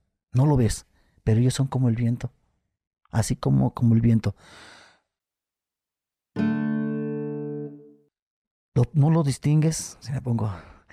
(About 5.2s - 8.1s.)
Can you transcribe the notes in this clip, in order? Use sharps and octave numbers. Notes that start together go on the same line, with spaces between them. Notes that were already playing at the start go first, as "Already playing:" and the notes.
D3 A3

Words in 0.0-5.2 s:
no lo ves, pero ellos son como el viento, así como, como el viento.